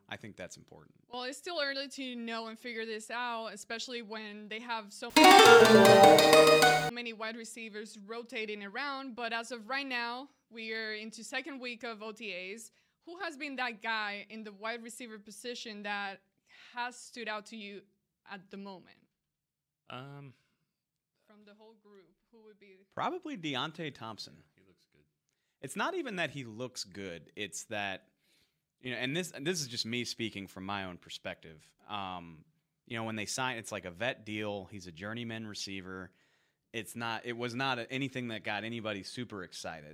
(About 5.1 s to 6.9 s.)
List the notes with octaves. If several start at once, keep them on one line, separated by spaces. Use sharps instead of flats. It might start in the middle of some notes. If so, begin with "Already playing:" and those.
D#4
F#4
G4
A4
A#3 A#4
A3 D5
G3
D#5
G3
D#3 F#5
D#5
D#5
D#5
F#5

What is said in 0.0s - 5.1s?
I think that's important. Well, it's still early to know and figure this out, especially when they have so